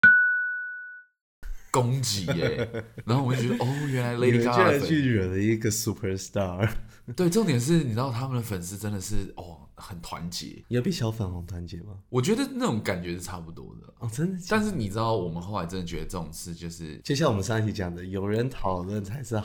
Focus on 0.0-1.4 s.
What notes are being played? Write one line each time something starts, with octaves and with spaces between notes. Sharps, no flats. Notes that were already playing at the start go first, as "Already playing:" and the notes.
F#6